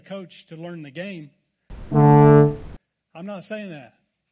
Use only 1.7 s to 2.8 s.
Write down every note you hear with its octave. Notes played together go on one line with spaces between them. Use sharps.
D3 A3